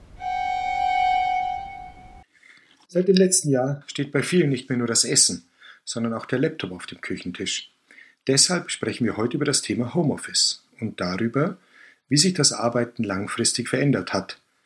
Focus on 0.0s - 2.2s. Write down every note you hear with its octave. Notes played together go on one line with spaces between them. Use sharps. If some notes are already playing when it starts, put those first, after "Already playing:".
F#5 G5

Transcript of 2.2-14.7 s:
Seit dem letzten Jahr steht bei vielen nicht mehr nur das Essen, sondern auch der Laptop auf dem Küchentisch. Deshalb sprechen wir heute über das Thema Homeoffice und darüber, wie sich das Arbeiten langfristig verändert hat.